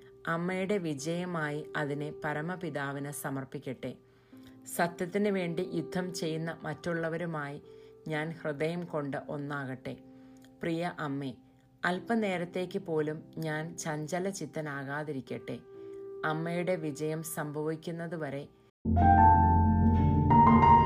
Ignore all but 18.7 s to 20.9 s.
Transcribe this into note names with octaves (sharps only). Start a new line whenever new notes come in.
F1
F5
D#3 G5
F1 A5
F1
F1
F1
D#2
D3
D3
D#2 A#5
D#2 C6
A#5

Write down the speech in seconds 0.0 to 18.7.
അമ്മയുടെ വിജയമായി അതിനെ പരമപിതാവിന് സമർപ്പിക്കട്ടെ. സത്യത്തിന് വേണ്ടി യുദ്ധം ചെയ്യുന്ന മറ്റുള്ളവരുമായി ഞാൻ ഹൃദയം കൊണ്ട് ഒന്നാകട്ടെ. പ്രിയ അമ്മേ അല്പനേരത്തേക്ക് പോലും ഞാൻ ചഞ്ചല ചിത്തനാകാതിരിക്കട്ടെ അമ്മയുടെ വിജയം സംഭവിക്കുന്നതുവരെ